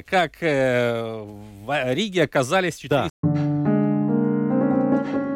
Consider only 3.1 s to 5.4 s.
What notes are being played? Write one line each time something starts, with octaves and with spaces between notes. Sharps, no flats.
D3
G#3
A#3
C4
C#4
C4
C#4
C#4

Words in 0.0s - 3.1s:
Как э, в Риге оказались четыре да.